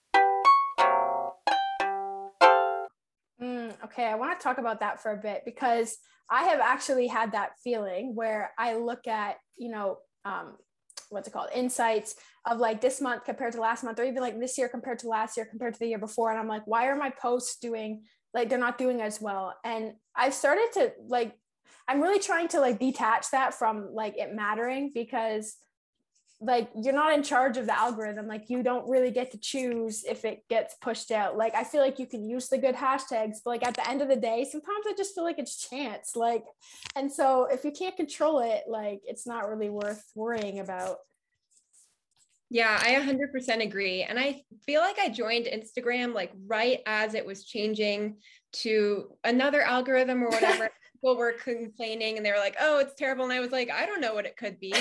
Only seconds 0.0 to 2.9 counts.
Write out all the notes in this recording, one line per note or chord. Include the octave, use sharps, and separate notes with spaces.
G4 B4
C#6
C3 F#3 A#3
G5 G#5
G3
G4 A4 C5 F5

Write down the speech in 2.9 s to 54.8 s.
Mm, okay, I want to talk about that for a bit because I have actually had that feeling where I look at, you know, um, what's it called? Insights of like this month compared to last month or even like this year compared to last year compared to the year before and i'm like why are my posts doing like they're not doing as well? And i've started to like I'm really trying to like detach that from like it mattering because like you're not in charge of the algorithm like you don't really get to choose if it gets pushed out like i feel like you can use the good hashtags but like at the end of the day sometimes i just feel like it's chance like and so if you can't control it like it's not really worth worrying about yeah, I 100% agree. And I feel like I joined Instagram like right as it was changing to another algorithm or whatever. People were complaining and they were like, oh, it's terrible. And I was like, I don't know what it could be.